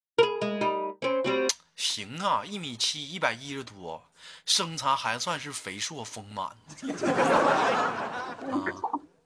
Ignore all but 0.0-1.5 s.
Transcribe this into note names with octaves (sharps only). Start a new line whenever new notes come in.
G#4 A#4
G#3
G3 D#4
C4 C#4
G3 C4 F#4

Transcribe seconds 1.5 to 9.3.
行啊，一米七，一百一十多，身材还算是肥硕丰满。啊，